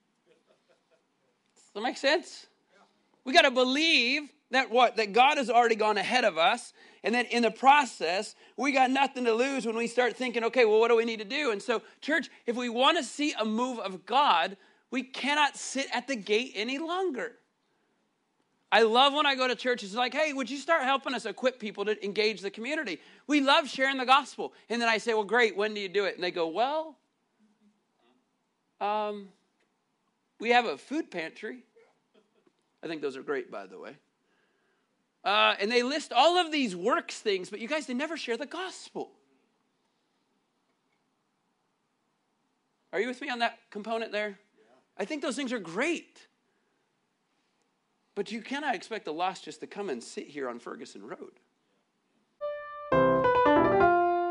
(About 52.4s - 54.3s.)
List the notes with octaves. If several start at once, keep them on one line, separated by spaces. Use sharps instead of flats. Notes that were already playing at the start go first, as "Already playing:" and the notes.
Already playing: D5
C2 C3 E3 C5
B4
B4
D4
B1 B2 G3 E4
D5
G4
F4